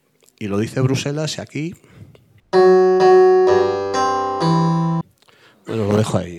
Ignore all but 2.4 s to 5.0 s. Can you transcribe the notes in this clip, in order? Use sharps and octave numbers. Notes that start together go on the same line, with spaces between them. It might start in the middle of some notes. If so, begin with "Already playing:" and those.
F#3
F#3
G2
C4
E3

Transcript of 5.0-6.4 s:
bueno, lo dejo ahí.